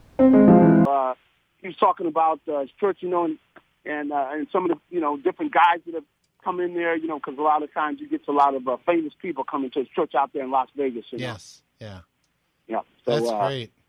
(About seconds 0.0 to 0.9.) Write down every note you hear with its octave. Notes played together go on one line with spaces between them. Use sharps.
C4
G#3
F3
E3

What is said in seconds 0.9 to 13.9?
Uh, he was talking about uh, his church, you know, and and, uh, and some of the you know different guys that have come in there, you know, because a lot of times you get a lot of uh, famous people coming to his church out there in Las Vegas. You know? Yes. Yeah. Yeah. So, That's uh, great.